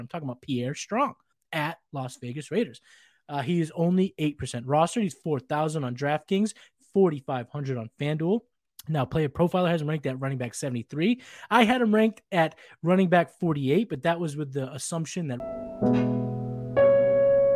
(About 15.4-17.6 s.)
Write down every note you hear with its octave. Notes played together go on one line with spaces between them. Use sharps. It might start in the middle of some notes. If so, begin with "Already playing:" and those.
Already playing: E5
B2 G#3 B3
C#5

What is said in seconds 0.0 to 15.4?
I'm talking about Pierre Strong at Las Vegas Raiders. Uh, he is only eight percent rostered. He's four thousand on DraftKings, forty five hundred on FanDuel. Now, player profiler has him ranked at running back 73. I had him ranked at running back 48, but that was with the assumption that